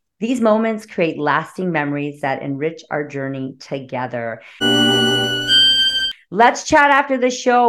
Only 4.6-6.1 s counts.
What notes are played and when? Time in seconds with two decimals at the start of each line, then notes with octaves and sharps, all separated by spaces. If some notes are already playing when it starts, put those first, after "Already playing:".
Already playing: B2 A#3 D4 G4 F#6
5.48 G6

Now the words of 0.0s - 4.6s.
these moments create lasting memories that enrich our journey together.